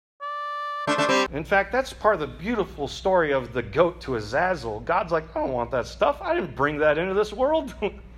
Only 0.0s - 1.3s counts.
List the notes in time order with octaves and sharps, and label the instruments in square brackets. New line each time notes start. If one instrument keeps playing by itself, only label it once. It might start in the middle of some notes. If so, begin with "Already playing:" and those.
[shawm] D5
[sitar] A3 D4 [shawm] C5
[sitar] A3 D4
G3 C4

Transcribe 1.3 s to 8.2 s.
In fact, that's part of the beautiful story of the goat to Azazel. God's like, I don't want that stuff. I didn't bring that into this world.